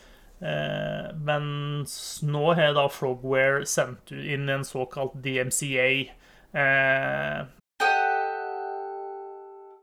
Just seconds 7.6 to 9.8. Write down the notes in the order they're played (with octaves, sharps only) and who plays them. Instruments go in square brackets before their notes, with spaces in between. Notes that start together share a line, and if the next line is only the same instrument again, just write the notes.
[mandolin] G4 A4 D#5 F#5